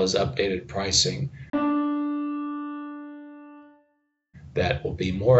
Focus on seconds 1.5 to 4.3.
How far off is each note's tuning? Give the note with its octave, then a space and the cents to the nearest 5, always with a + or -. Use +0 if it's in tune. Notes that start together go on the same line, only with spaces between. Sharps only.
D4 -5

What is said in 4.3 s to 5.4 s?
that will be more